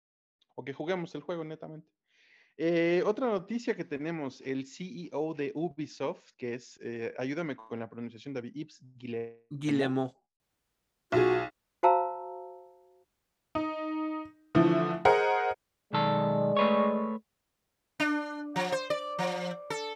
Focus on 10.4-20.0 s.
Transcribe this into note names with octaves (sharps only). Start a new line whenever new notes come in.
B1 F4 F#4 G#4
F#4 C5 F5 A5 A#5 E6
D#4
D3 E3 F3 A3
G#4 A#4 C5 D#5 F#5
B1 D#3 G#3 A4 D5
A3 B4 C#5
D4
F3
C5
D5
F3
A4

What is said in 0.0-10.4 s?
O que juguemos el juego netamente. Eh, otra noticia que tenemos, el CEO de Ubisoft, que es, eh, ayúdame con la pronunciación, David, Yves Guillemot.